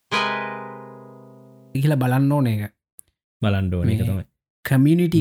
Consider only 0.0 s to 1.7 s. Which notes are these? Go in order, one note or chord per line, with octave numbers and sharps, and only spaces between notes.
C3 G#3 A#4 B4 D#5 G#5